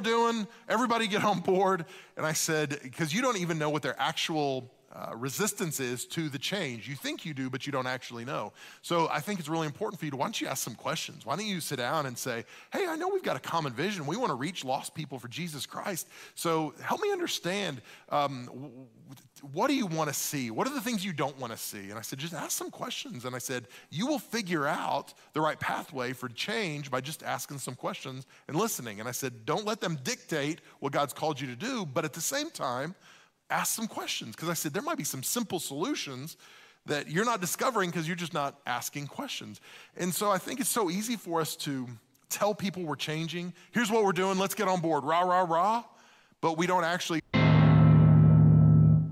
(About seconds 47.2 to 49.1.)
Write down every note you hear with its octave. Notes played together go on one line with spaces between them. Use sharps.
D#2 A2 C4 C5